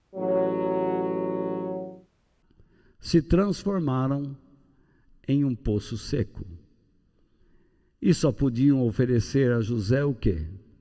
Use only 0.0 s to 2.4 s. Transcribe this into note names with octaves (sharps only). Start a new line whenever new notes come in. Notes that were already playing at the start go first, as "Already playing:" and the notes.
A1 F#3